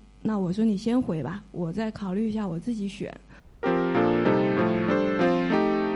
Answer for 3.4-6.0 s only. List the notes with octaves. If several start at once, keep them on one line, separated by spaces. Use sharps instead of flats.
F3 C4 G4 A#4
A#2 F3 A#3 D4 A4
C3 G3 C4 D#4 A4
A2 F3 A3
G3 D4 A4 C5
F3 C4 F4 C5
A3 D#4 G4